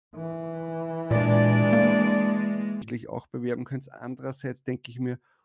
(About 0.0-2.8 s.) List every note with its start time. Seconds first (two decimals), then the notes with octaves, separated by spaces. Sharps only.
0.16 E3
1.11 A#2 G#3 D4 D5
1.73 A#3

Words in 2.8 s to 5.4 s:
endlich auch bewerben könnt. Andererseits denke ich mir,